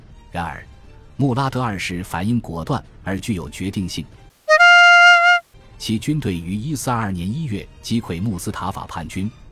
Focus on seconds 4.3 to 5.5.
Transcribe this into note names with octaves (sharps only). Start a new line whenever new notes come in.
D#5
F5